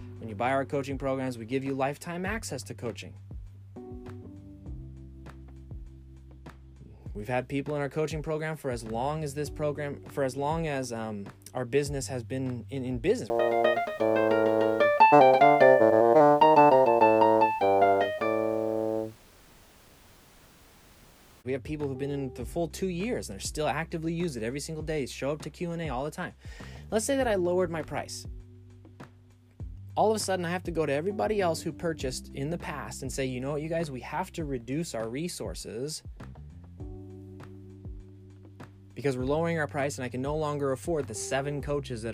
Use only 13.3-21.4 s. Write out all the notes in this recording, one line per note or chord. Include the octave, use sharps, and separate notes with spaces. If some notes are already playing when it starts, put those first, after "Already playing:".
Already playing: A#2
D#5
F5
D#5
F5
D#5
A2 D5
C5
A#4
A#4
A#4
D5
A5
D3
C3 G5
G5
D3 F5
C3 D5
A2
A2
A#2
D#3
D3
D#3 A#5
D3 A5
C3 A#5
A#2 A5
A2 A5
A#5
A5
G2 G5
F5
D#5
A2 D5